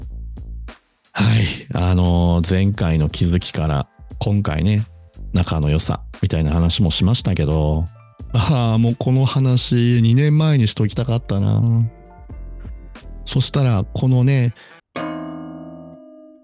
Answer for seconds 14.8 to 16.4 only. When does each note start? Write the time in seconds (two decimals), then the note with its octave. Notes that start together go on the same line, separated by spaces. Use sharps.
14.96 E2 C4 D#4 C5 C#5 D#5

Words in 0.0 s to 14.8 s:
はい。あのー、前回の気づきから今回ね、仲の良さみたいな話もしましたけど、ああ、もうこの話2年前にしときたかったな。そしたら、このね、